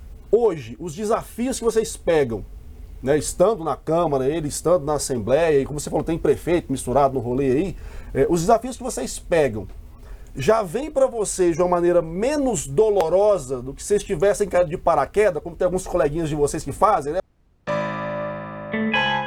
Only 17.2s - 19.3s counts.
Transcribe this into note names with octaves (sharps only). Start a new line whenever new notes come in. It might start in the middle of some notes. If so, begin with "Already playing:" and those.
G#1 D5 B5
A3
C#2 C5 G#5 A5 B5